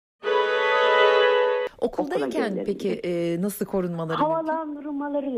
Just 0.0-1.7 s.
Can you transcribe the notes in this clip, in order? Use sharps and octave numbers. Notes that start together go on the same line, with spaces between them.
G#4 A4 B4 C#5 D#5